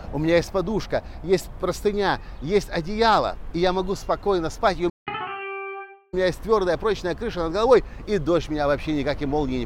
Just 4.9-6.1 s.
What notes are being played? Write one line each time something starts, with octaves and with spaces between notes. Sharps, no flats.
G#4
A4
F#4
G4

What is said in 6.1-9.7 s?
меня есть твердая прочная крыша над головой, и дождь меня вообще никак и молнии не